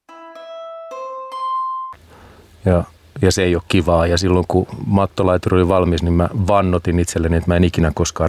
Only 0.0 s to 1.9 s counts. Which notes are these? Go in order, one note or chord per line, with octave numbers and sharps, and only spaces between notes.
E4
E5
C5
C6